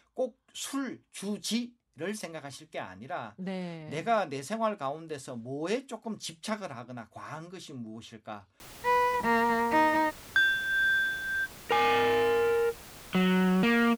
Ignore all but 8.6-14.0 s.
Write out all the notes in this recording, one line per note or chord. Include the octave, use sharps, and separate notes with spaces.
B4
A#3
D#4
G6
A#4 G#5
F#3
A#3